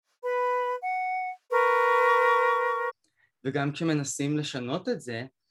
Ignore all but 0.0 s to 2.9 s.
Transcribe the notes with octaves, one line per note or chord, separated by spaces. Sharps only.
B4 B5
F#5
A#4 B4 C#6